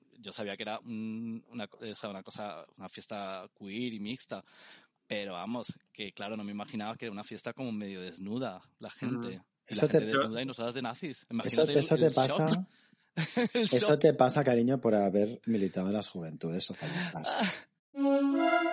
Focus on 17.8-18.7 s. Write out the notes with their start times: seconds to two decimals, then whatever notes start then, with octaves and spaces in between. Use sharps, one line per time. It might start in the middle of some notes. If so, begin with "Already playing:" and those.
17.93 C#4
18.30 E4 F5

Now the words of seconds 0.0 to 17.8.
Yo sabía que era un- una, cosa, una fiesta queer y mixta. Pero vamos, que claro, no me imaginaba que era una fiesta como medio desnuda, la gente. Y Mm. Eso la gente te- desnuda y nosotras de nazis. Eso, Imagínate el- eso te el pasa, shock, eso te pasa, cariño, por haber militado en las juventudes socialistas.